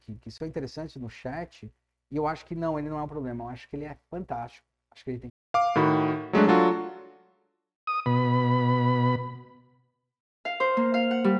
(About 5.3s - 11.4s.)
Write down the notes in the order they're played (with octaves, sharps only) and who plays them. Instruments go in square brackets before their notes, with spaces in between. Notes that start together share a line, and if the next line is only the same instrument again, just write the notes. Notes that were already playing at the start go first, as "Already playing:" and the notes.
[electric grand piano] F5 D6
A2 D#3 F#4 B5
F#3 G#3 A3 D4
F#3 D4 F4 F#4 A4
[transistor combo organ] D#6
B2 B5
[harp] F5
C5
A#3
F5
F#5
G3